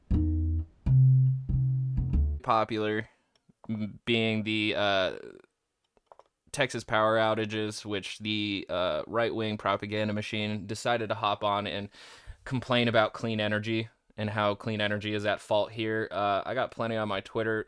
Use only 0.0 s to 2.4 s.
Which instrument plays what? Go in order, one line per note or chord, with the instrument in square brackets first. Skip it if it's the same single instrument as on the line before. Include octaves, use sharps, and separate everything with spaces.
[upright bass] E2 D#4
C3
C3 D#3
F1
D2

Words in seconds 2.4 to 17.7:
popular, being the uh Texas power outages, which the uh, right wing propaganda machine decided to hop on and complain about clean energy and how clean energy is at fault here. Uh, I got plenty on my Twitter.